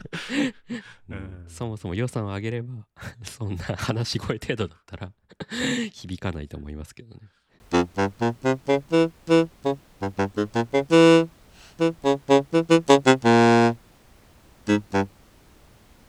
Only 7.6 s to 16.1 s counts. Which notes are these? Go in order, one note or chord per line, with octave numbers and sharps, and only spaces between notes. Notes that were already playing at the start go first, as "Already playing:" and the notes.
F2
G2
A#2
C3
C#3
E3
E3
C#3
G2
G2
G#2
A#2
C#3
E3
E3
C#3
C#3
E3
E3
C#3
C3
A#2
G#2
G2